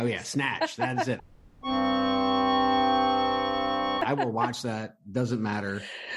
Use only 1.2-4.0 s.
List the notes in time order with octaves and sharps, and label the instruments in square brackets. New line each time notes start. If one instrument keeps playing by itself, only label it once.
[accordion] G2 C4 C#6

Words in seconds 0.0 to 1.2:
Oh yeah, Snatch. That is it.